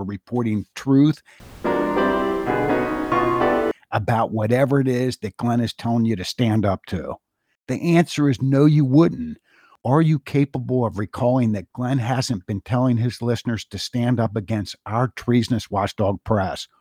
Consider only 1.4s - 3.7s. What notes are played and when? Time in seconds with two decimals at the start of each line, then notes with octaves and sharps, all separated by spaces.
1.64 F3 G#3 D4 F#4 A#4
1.96 G3 C4 E4 G4 C5 D5
2.46 B2 D3 G#4 B4
2.68 B3 C#4 D#4 F#4
3.12 B2 F4 D#5 C#6
3.40 B3 E4 G4 A4 D5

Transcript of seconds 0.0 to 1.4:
reporting truth